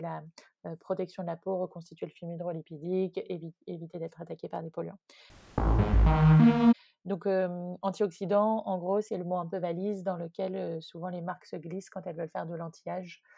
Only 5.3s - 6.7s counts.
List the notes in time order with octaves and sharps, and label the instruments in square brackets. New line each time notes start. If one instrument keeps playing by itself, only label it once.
[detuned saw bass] A1
G#2
A1
D#3
A#3